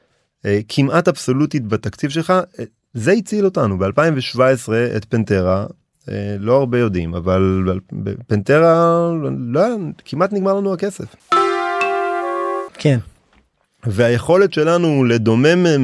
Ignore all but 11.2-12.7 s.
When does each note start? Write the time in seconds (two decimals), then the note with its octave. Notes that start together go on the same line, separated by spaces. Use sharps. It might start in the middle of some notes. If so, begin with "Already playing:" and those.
11.32 F4 G4 F5 E6
11.81 C#6 E7
12.23 C#5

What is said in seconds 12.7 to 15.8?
כן. והיכולת שלנו לדומם